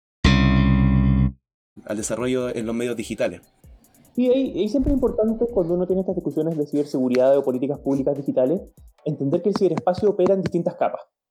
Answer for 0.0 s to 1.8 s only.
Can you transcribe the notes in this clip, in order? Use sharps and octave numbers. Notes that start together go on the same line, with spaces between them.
C2 C#3